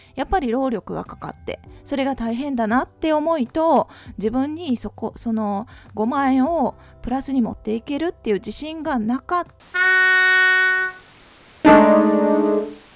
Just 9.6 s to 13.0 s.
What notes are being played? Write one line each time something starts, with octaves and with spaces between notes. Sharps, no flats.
F#4
G#3 A3 D4 D#4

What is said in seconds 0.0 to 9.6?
やっぱり労力がかかってそれが大変だなって思いと自分にそこその5万円をプラスに持っていけるっていう自信がなかっ